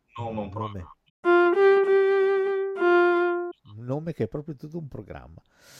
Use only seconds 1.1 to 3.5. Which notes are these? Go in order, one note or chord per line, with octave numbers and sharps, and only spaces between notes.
F4
G4
G4
F4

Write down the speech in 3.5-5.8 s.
nome che è proprio tutto un programma.